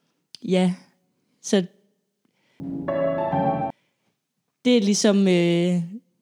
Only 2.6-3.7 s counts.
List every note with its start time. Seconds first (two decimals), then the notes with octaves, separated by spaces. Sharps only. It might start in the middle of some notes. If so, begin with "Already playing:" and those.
Already playing: F#1 E2 C#3 G3
2.88 C#5 E5
3.18 A5
3.32 F#1 F#2 D3 A3 E5 G5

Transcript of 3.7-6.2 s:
det er ligesom, øh,